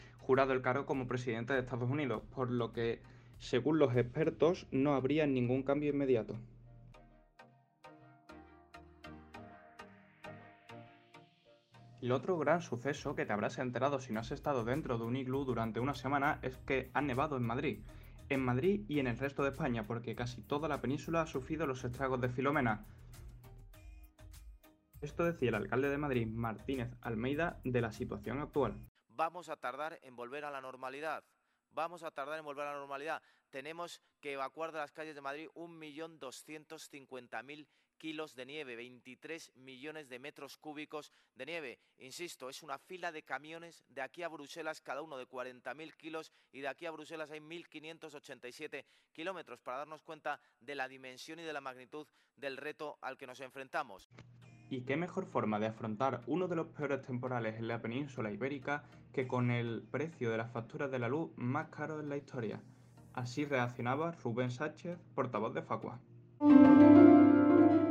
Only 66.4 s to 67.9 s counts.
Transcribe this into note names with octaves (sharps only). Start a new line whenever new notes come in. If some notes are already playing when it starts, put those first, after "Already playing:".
Already playing: D4
C4
D4
E4
F4
F4
E4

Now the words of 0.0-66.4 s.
jurado el cargo como presidente de Estados Unidos, por lo que, según los expertos, no habría ningún cambio inmediato. El otro gran suceso que te habrás enterado si no has estado dentro de un iglú durante una semana es que ha nevado en Madrid. En Madrid y en el resto de España, porque casi toda la península ha sufrido los estragos de Filomena. Esto decía el alcalde de Madrid, Martínez Almeida, de la situación actual. Vamos a tardar en volver a la normalidad. Vamos a tardar en volver a la normalidad. Tenemos que evacuar de las calles de Madrid 1.250.000 kilos de nieve, 23 millones de metros cúbicos de nieve. Insisto, es una fila de camiones de aquí a Bruselas, cada uno de 40.000 kilos, y de aquí a Bruselas hay 1.587 kilómetros, para darnos cuenta de la dimensión y de la magnitud del reto al que nos enfrentamos. ¿Y qué mejor forma de afrontar uno de los peores temporales en la península ibérica que con el precio de las facturas de la luz más caro en la historia? Así reaccionaba Rubén Sánchez, portavoz de Facua